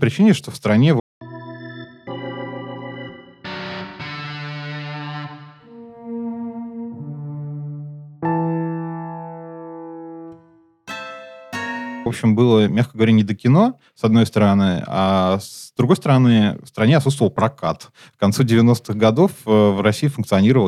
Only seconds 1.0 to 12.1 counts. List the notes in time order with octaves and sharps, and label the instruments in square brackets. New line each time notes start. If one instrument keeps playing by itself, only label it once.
[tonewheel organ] B2 E4 A6
B2 F3 C#4 G4 B5
[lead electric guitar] F#3 D4
D3
[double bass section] A#3
D3
[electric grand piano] E3 A5
[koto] C5 E5 A5
[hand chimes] B3 [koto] F#4 A#4 C#5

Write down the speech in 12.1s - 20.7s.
общем, было, мягко говоря, не до кино, с одной стороны, а с другой стороны, в стране отсутствовал прокат. К концу 90-х годов э, в России функционировало